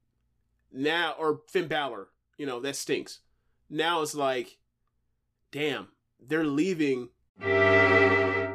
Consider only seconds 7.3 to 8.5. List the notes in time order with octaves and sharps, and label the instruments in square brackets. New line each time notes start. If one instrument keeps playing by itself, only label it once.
[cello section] G2 C#4 G4 A#4 E5